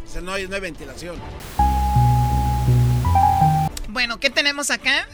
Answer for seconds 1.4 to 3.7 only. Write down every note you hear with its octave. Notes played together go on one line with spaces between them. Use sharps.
C2 G#5
B2
C2
B2
F2 B5
G5
G#5
D#3 G5